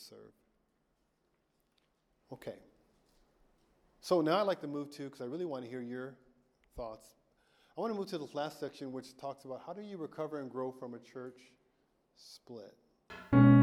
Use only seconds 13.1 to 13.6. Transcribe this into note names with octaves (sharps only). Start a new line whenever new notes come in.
B2 G#3 B3 C#4